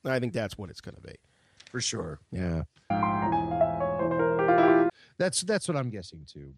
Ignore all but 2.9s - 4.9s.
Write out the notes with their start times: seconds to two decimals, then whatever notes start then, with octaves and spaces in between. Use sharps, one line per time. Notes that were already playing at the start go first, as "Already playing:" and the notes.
Already playing: A#1 G#2 F3 F5 G5
3.03 C6
3.22 E1 E2 E3 A#5
3.32 G#5
3.51 F5
3.61 E5
3.80 C#5
3.99 E1 E2 E3 C5
4.11 C5
4.19 A#4
4.39 G4
4.48 F4
4.58 E4
4.63 G4
4.68 F4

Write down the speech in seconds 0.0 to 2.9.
I think that's what it's going to be, for sure. Yeah,